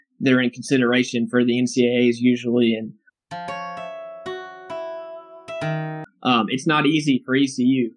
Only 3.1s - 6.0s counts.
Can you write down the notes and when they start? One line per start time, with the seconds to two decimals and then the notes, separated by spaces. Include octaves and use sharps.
3.31 F3
3.48 C#5
3.77 E5
4.26 F#4
4.70 E4
5.48 E5
5.61 D#3